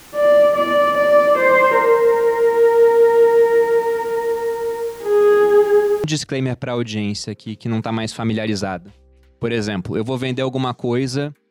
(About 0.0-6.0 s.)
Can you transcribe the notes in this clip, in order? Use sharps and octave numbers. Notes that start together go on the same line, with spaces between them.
D5
D5
D5
C5
A#4
G#4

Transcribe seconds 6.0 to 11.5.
disclaimer pra audiência aqui que não tá mais familiarizada. Por exemplo, eu vou vender alguma coisa